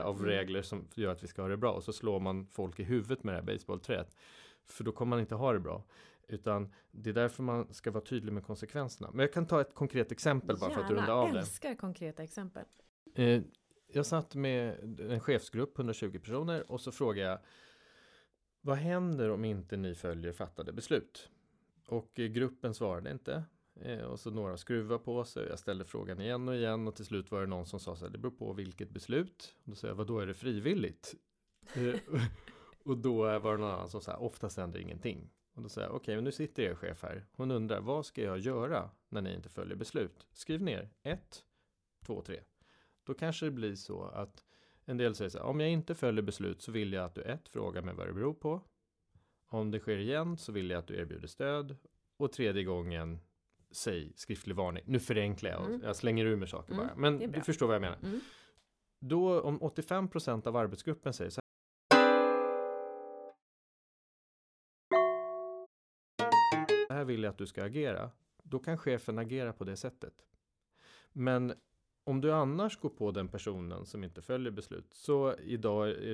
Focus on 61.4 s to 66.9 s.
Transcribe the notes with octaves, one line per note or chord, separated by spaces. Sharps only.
C4 D4 G#4 B4 D5
F#4 E5 F#5 C#6
A#3
A#5
D#3
G#4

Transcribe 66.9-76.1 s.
här vill jag att du ska agera. Då kan chefen agera på det sättet. Men om du annars går på den personen som inte följer beslut. Så idag är